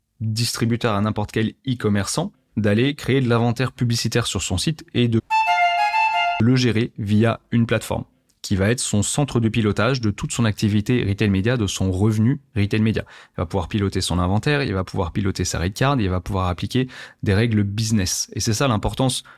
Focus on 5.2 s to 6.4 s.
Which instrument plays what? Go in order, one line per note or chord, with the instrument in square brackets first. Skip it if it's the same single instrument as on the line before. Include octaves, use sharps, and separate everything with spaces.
[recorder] A5
F5
F5
G#5
A5
F5